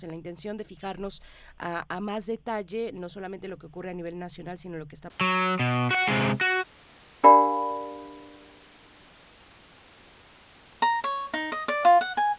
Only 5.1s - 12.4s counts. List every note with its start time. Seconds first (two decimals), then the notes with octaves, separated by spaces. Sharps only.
5.21 F#3
5.59 B2
5.91 F#4 F#5
6.07 C3 G#3
6.41 F#4
7.24 D4 G4 A#4 D5 F5 B5
10.82 A#5
11.04 C#5
11.34 D#4
11.52 D#5
11.68 D5
11.85 F4
12.01 F#5
12.17 G#5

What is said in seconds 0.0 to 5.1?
en la intención de fijar a, más detalle, no solamente lo que ocurre a nivel nacional, sino lo que está